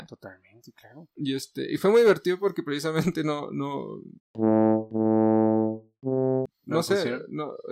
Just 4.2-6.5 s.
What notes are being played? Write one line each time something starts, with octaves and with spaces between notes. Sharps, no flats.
A2
A2
C3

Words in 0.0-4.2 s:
Totalmente, claro. Y este, y fue muy divertido porque precisamente no, no,